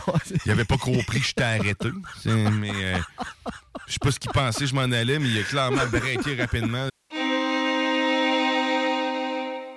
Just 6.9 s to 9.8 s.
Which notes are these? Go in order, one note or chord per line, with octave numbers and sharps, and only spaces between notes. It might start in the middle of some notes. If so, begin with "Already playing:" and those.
C4 D#4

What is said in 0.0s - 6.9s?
il avait pas compris que j'étais arrêté. Mais euh, je sais pas ce qu'il pensait, je m'en allais, mais il a clairement breaké rapidement.